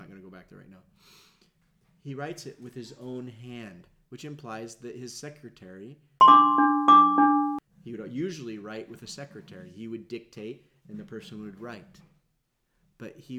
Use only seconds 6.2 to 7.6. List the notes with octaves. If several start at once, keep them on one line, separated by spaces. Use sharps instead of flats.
C6
D4 D6
D4
D4 D6
D4